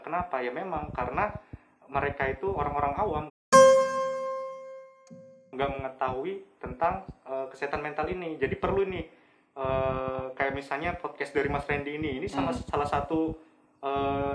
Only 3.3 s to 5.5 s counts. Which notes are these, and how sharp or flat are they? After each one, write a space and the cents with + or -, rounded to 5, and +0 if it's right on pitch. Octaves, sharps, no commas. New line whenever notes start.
C5 +20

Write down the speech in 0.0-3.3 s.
kenapa ya memang karena mereka itu orang-orang awam